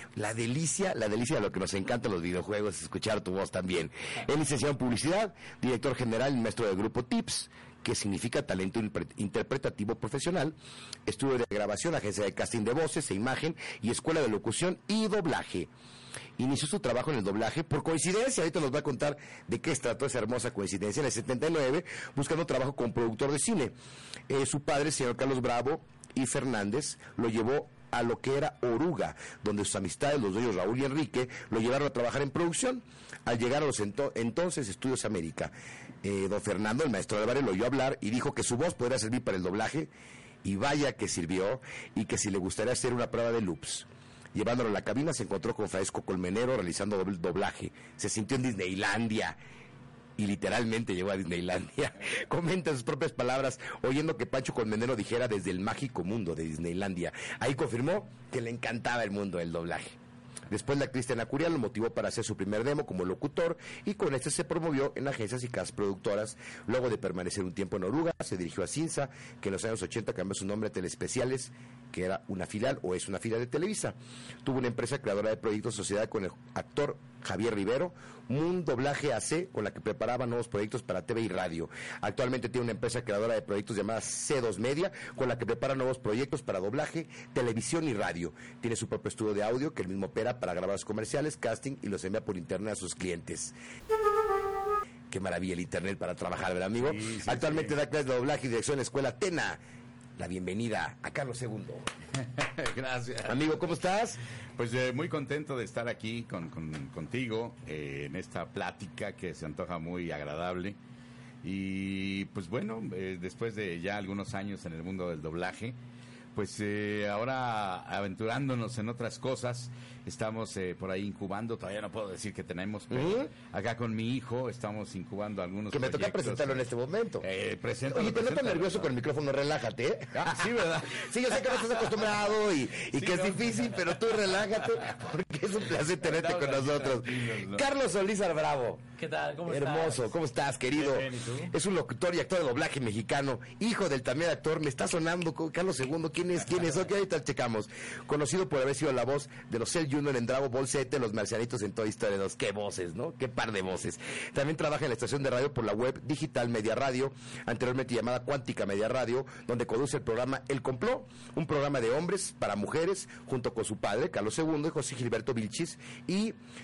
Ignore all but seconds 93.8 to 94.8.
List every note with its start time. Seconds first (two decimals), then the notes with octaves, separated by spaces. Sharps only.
93.89 A4
94.02 G#4
94.15 A4
94.27 G4
94.64 G#4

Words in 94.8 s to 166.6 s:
Qué maravilla el internet para trabajar, ¿verdad, amigo? Actualmente da clases de doblaje y dirección en la escuela Tena la bienvenida a Carlos II. Gracias. Amigo, ¿cómo estás? Pues eh, muy contento de estar aquí con, con- contigo eh, en esta plática que se antoja muy agradable. Y pues bueno, eh, después de ya algunos años en el mundo del doblaje, pues eh, ahora aventurándonos en otras cosas, estamos eh, por ahí incubando, todavía no puedo decir que tenemos, pero acá con mi hijo estamos incubando algunos Que me toca proyectos. presentarlo en este momento. Eh, preséntalo, Oye, te preséntalo. nervioso con el micrófono, relájate. ¿eh? Ah, sí, ¿verdad? Sí, yo sé que no estás acostumbrado y, y Sí, que es no. difícil, pero tú relájate porque es un placer tenerte con nosotros. Carlos Solís Bravo. ¿Qué tal? ¿Cómo estás? Hermoso, ¿cómo estás, querido? Es un locutor y actor de doblaje mexicano, hijo del también actor, me está sonando Carlos II, ¿quién es? ¿Quién es? Ok, ahorita checamos. Conocido por haber sido la voz de los Cell Junior en Dragon Ball Z, los marcianitos en Toy Story 2. Qué voces, ¿no? Qué par de voces. También trabaja en la estación de radio por la web Digital Media Radio, anteriormente llamada Cuántica Media Radio, donde conduce el programa El Complot, un programa de hombres para mujeres, junto con su padre, Carlos II, y José Gilberto Vilchis, y